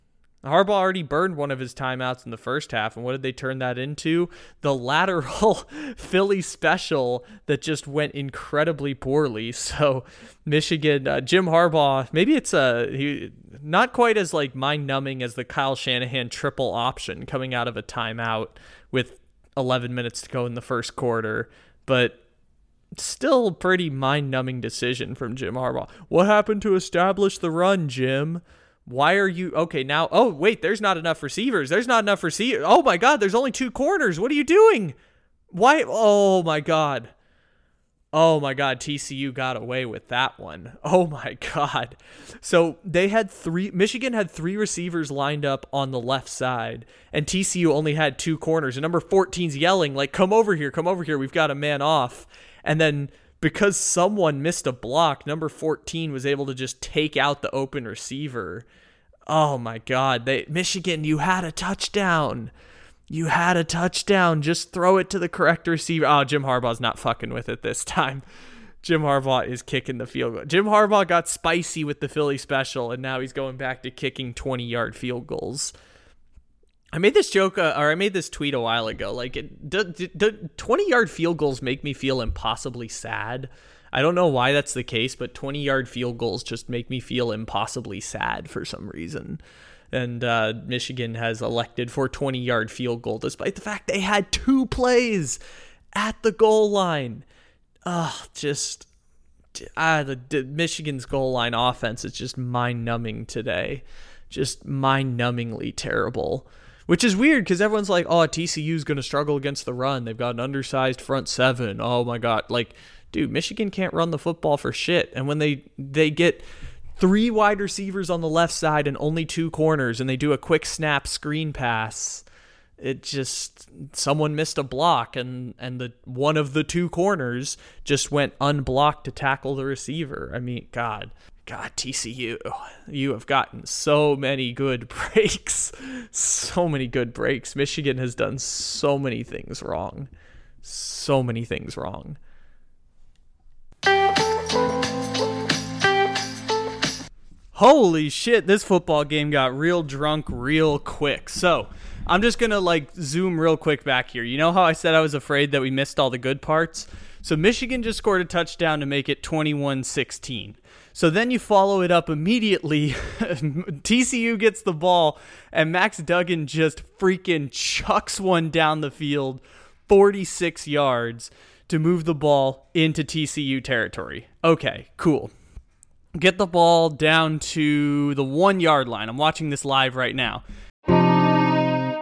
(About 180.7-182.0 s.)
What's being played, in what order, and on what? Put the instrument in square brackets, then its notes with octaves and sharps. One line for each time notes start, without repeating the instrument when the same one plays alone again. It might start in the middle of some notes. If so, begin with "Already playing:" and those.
[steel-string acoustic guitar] C3 [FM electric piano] F3 [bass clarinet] D4 [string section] D#4